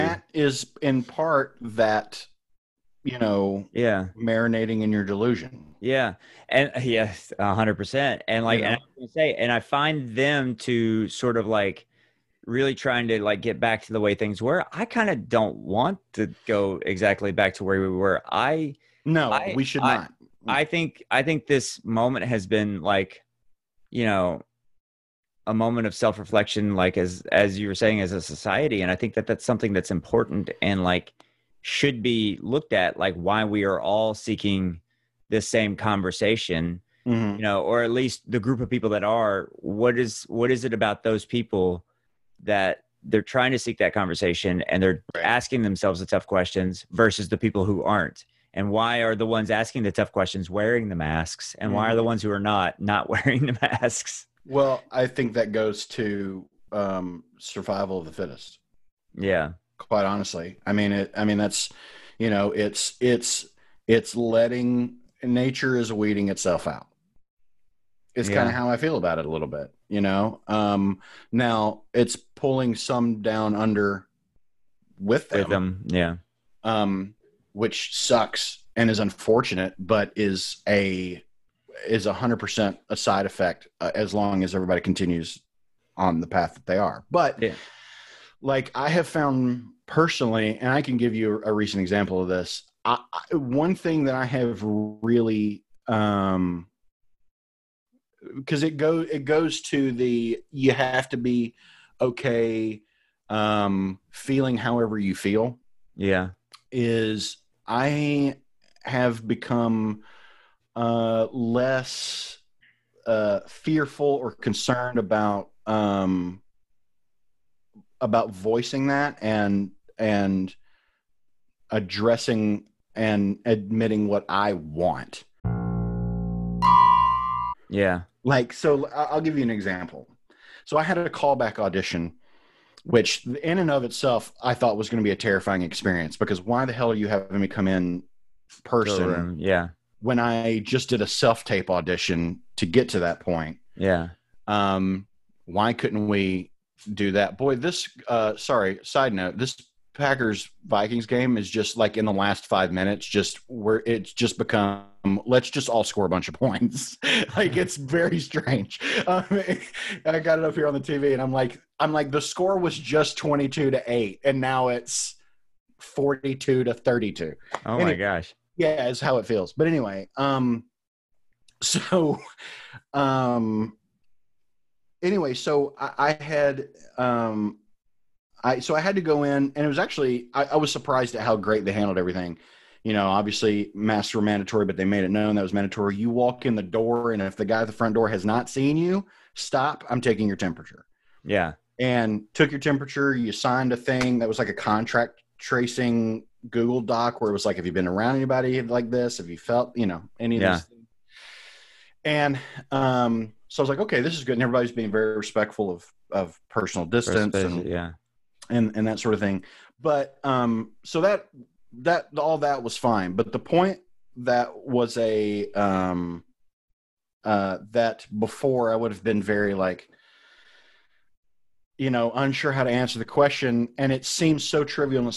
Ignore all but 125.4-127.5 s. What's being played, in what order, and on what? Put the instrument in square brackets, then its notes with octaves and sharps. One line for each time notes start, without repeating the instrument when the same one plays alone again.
[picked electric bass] A#1
[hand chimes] B5 C6 D6